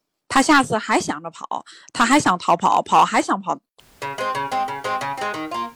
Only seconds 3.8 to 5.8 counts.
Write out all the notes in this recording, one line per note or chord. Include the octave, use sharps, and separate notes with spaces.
C#3
G#3 C4
C#3
G#3 C4
C#3
G#3 C4
C#3
G#3 C4
D#3
A#3 F4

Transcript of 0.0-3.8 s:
他下次还想着跑，他还想逃跑，跑还想跑，